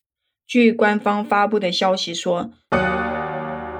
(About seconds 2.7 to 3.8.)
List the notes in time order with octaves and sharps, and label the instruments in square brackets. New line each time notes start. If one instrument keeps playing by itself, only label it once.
[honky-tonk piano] D#2 F#3 D5 D#6 F#6 C#7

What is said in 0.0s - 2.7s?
据官方发布的消息说。